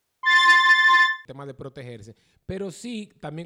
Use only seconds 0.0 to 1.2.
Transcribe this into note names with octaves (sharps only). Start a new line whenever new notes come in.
C6 A6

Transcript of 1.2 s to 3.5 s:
tema de protegerse, pero sí también